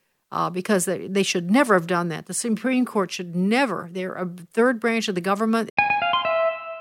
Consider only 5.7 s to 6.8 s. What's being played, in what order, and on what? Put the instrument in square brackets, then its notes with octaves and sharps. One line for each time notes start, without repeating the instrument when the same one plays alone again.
[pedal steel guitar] G#5
G#5
F5
C6
E5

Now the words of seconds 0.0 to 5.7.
uh, because they, they should never have done that. The Supreme Court should never. They're a third branch of the government.